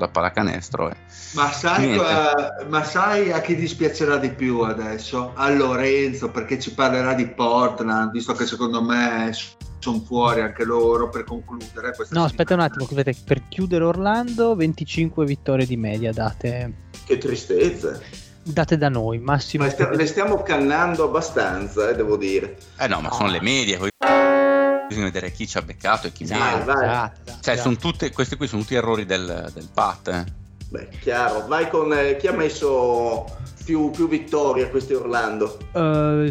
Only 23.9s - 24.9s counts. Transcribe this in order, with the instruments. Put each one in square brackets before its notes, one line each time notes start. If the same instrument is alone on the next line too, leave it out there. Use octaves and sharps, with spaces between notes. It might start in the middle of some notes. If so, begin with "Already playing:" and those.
[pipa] C3 F#4 [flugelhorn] C#4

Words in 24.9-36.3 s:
bisogna vedere chi ci ha beccato e chi no. Vai, vai. Esatto, cioè, sono tutte, questi qui sono tutti errori del, del PAT. Eh. Beh, chiaro. Vai con eh, chi ha messo più, più vittorie a questi Orlando? Uh,